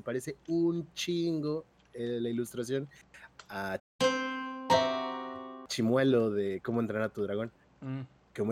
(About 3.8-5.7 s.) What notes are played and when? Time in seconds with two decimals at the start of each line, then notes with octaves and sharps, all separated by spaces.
4.00 C4 C5
4.70 C4 F#4 G4 E5 A#5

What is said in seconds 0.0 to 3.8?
parece un chingo eh, la ilustración a